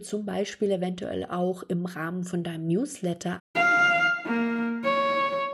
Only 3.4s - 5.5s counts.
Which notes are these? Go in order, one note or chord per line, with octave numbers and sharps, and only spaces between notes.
F5
A#3
C#5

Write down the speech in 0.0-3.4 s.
zum Beispiel eventuell auch im Rahmen von deinem Newsletter